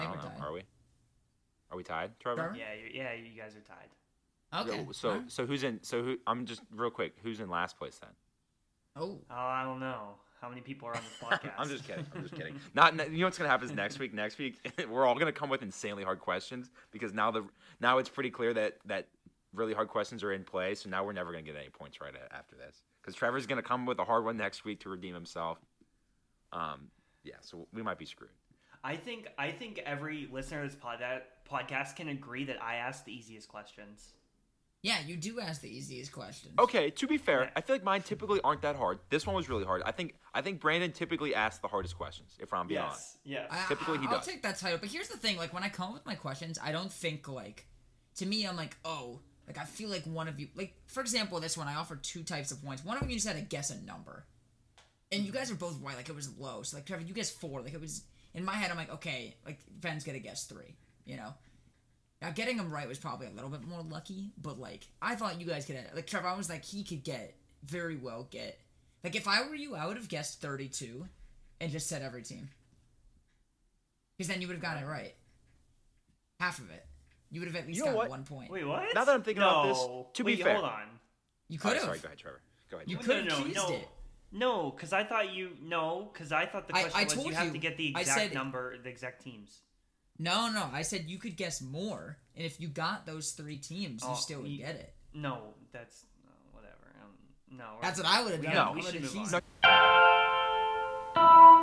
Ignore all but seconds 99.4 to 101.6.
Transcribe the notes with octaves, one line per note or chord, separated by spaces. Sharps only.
A4 C5 F5 G5
E4